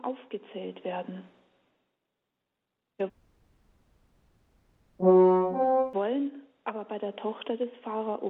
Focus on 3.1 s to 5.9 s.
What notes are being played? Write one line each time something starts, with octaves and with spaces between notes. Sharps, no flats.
F#3
C4